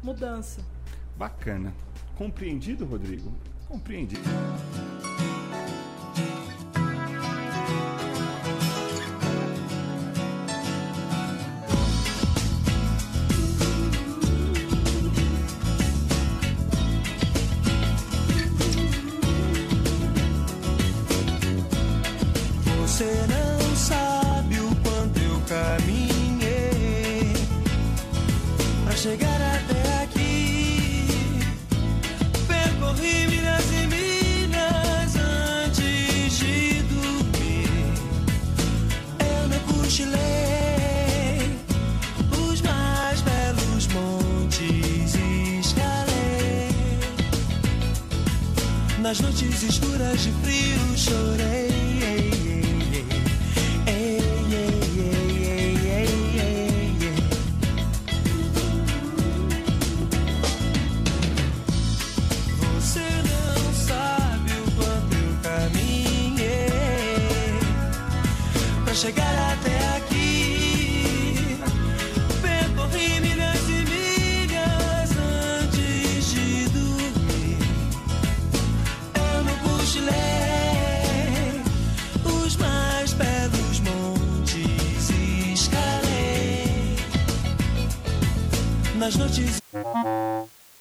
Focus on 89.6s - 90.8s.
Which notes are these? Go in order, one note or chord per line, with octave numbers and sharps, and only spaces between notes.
G#2
A#2
A#3
A2